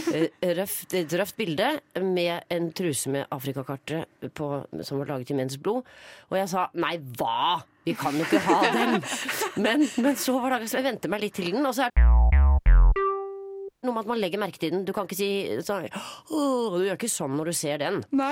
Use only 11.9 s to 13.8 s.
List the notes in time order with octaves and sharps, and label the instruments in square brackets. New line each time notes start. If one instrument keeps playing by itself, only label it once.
[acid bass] A#1
C#2
F1
G4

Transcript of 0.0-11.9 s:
røft, Et røft bilde med en truse med Afrikakartet på, som var laget i menns blod. Og jeg sa nei, hva? Vi kan jo ikke ha den! Men, men så var det, så jeg venter meg litt til den, og så er